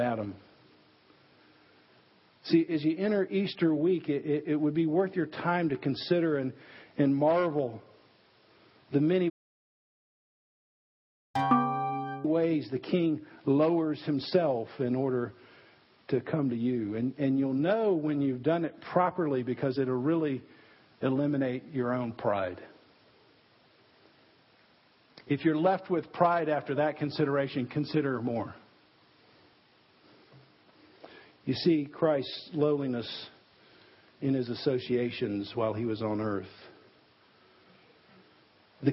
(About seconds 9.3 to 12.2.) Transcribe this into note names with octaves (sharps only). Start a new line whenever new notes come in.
C#3 C#4 G5
B3 D6